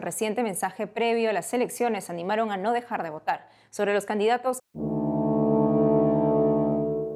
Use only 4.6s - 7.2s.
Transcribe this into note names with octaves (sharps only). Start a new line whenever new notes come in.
D2 D#3 A3